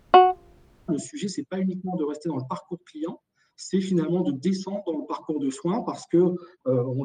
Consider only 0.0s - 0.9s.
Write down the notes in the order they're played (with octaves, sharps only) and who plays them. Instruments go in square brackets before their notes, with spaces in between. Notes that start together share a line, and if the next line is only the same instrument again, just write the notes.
[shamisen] F#4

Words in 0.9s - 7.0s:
le sujet, c'est pas uniquement de rester dans le parcours client, c'est finalement de descendre dans le parcours de soins parce que, on